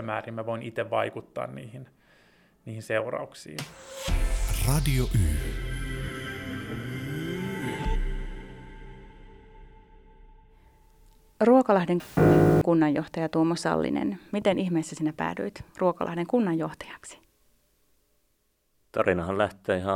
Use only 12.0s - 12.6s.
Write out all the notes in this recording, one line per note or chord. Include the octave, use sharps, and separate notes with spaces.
G#1 G2 F3 G#3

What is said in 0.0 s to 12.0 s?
määrin mä voin itse vaikuttaa niihin, niihin seurauksiin. Radio Y. Ruokalahden